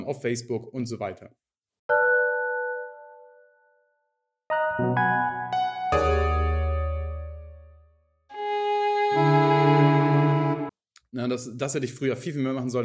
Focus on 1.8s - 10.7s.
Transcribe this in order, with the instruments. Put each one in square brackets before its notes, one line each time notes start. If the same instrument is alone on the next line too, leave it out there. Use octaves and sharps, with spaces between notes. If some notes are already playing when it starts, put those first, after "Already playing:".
[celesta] B4 D5 A5 F#6
[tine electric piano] D#5 A#5 F#6
B2 F#3 B3
F#5 G#5 B5 F#6 G#6
[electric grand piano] F#5
[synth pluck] D#2 G#4 F#5 [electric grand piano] C#5 D5 D#6
[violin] G#4
[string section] D3 [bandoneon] E4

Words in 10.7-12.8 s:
Na, das, das hätte ich früher viel, viel mehr machen sollen.